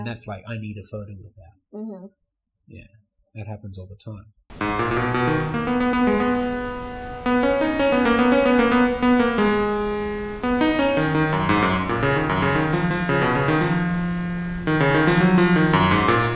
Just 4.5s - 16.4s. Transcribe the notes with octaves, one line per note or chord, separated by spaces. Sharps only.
G#2
A#2
A#2
B2
B2
D#3
A#3
B3
B3
B3
G#3
B3
B3
C#4
D#4
C#4
B3
A#3
B3
C#4
B3
A#3
B3
B3
A#3
G#3
B3
D#4
C#4
D#3
D#3
F#2
G#2
F#2
A#2
C#3
D#3
F#2
C#3
D#3
F3
F3
C#3
B2
C#3
D#3
F3
D#3
C#3
D#3
F3
F#3
F3
D#3
F#2
G#2
A#2